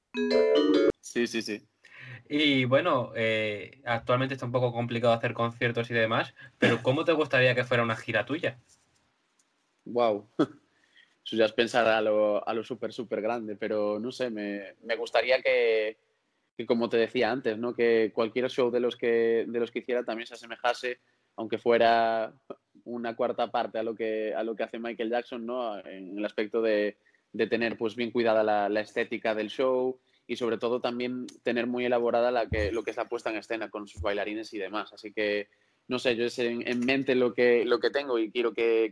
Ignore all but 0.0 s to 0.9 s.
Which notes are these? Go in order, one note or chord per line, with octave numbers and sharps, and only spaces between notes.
B3 G#4
A4 C5 D5 E5 B5
D4 D#4 F#4 A#4
D#4 F4 F#4 G#4 A4 C#5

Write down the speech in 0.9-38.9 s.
Sí, sí, sí. Y bueno, eh, actualmente está un poco complicado hacer conciertos y demás, pero ¿cómo te gustaría que fuera una gira tuya? Wow. Eso ya es pensar a lo, a lo súper, súper grande, pero no sé, me, me gustaría que, que como te decía antes, ¿no? que cualquier show de los que, de los que hiciera también se asemejase, aunque fuera una cuarta parte a lo que, a lo que hace Michael Jackson, ¿no? en el aspecto de, de tener pues, bien cuidada la, estética del show y sobre todo también tener muy elaborada la que, lo que es la puesta en escena con sus bailarines y demás. Así que, no sé, yo es en, en mente lo que, lo que tengo y quiero que,